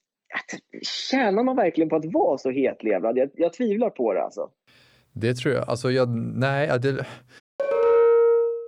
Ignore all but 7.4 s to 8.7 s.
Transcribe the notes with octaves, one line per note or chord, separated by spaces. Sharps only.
C#5
A#4
A#4